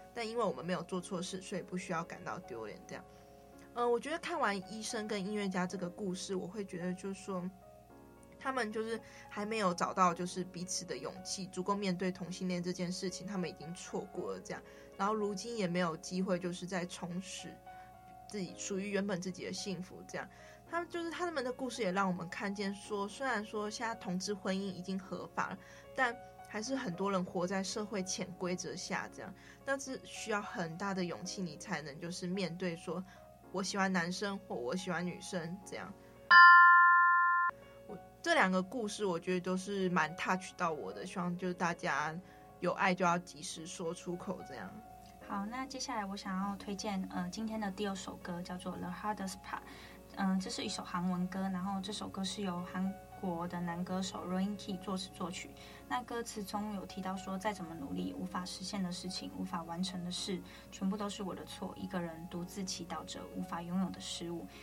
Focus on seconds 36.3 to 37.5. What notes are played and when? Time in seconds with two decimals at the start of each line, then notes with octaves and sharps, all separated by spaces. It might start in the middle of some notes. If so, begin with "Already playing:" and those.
36.31 C6 F6 G#6 A6